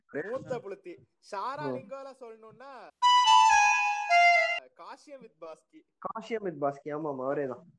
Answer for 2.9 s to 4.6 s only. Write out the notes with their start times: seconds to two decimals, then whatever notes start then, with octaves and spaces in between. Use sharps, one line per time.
3.02 B5
3.26 A5
3.50 G#5
4.09 F5
4.36 E5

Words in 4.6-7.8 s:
காஷியம் வித் பாஸ்கி. காஷியம் வித் பாஸ்கி. ஆமா ஆமா அவரேதான்